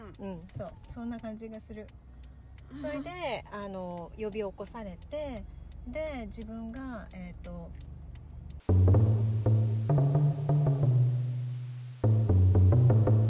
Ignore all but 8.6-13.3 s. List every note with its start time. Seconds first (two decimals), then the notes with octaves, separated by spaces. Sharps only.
8.69 F#2
8.88 G2
8.94 A2
9.46 A2
9.89 D3
9.98 C#3
10.15 D3
10.49 D3
10.67 C#3
10.83 B2
12.04 A2
12.29 F#2
12.55 F#2
12.72 B2
12.90 A2
13.07 A2